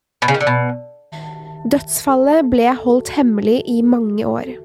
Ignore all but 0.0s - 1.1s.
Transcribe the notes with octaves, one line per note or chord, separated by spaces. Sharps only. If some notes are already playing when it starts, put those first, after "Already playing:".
B2
C#3
D#3
D3
B2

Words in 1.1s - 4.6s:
Dødsfallet ble holdt hemmelig i mange år.